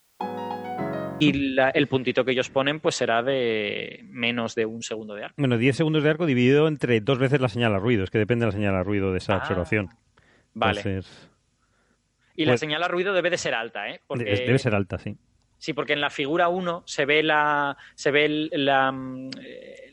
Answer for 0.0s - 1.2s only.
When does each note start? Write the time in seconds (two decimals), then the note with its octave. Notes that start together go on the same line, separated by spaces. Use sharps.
0.20 G#2 F#3 B3 G#5
0.37 A#5
0.51 G#5
0.64 F#5
0.77 F#2 C#3 E3 G#3 E5
0.93 D#5